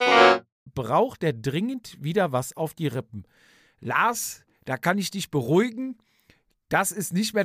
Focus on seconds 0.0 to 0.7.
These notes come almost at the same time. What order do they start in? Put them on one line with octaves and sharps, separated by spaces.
B3 F#2 A#3 A#2 F#3